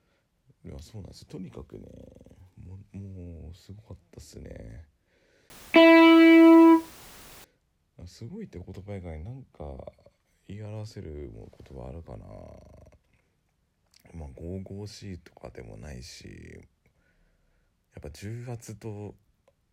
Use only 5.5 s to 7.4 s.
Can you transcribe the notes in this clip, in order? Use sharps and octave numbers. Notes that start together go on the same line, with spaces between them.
E4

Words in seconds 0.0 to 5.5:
いやそうなんです。とにかくねももうすごかったっすね。